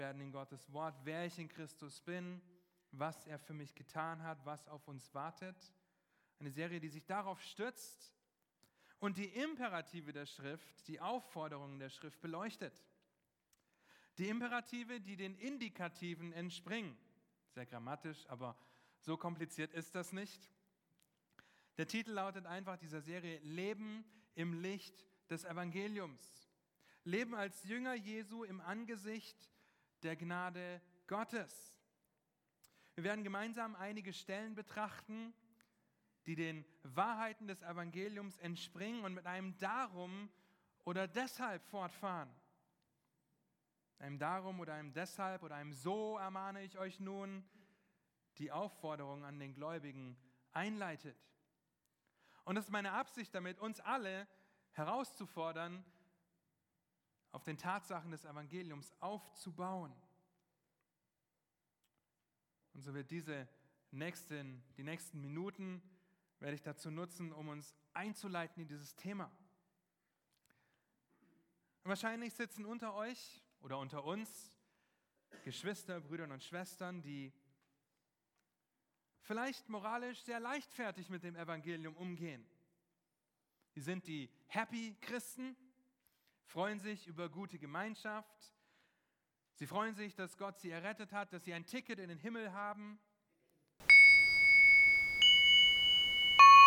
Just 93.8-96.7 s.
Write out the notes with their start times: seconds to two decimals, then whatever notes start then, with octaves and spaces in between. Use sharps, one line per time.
93.90 C#7
95.22 F#7
96.39 C#6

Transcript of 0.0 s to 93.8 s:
werden in Gottes Wort, wer ich in Christus bin, was er für mich getan hat, was auf uns wartet, Eine Serie, die sich darauf stützt und die Imperative der Schrift, die Aufforderungen der Schrift beleuchtet. Die Imperative, die den Indikativen entspringen. Sehr grammatisch, aber so kompliziert ist das nicht. Der Titel lautet einfach dieser Serie Leben im Licht des Evangeliums. Leben als Jünger Jesu im Angesicht der Gnade Gottes. Wir werden gemeinsam einige Stellen betrachten, die den Wahrheiten des Evangeliums entspringen und mit einem Darum oder deshalb fortfahren. Einem Darum oder einem deshalb oder einem So ermahne ich euch nun, die Aufforderung an den Gläubigen einleitet. Und es ist meine Absicht damit, uns alle herauszufordern, auf den Tatsachen des Evangeliums aufzubauen. Und so wird diese nächsten, die nächsten Minuten werde ich dazu nutzen, um uns einzuleiten in dieses Thema. Wahrscheinlich sitzen unter euch oder unter uns Geschwister, Brüder und Schwestern, die vielleicht moralisch sehr leichtfertig mit dem Evangelium umgehen. Sie sind die Happy Christen, freuen sich über gute Gemeinschaft. Sie freuen sich, dass Gott sie errettet hat, dass sie ein Ticket in den Himmel haben.